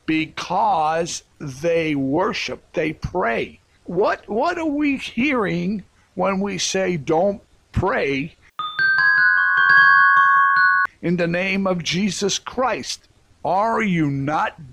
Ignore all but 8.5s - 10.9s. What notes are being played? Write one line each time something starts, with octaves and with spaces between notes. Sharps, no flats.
D#6
G6
C6 G#6
F#6
C#6
C#6 G6
G#6
C#6 G6
F#6
C#6
C#6
F#6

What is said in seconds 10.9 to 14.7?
in the name of Jesus Christ? Are you not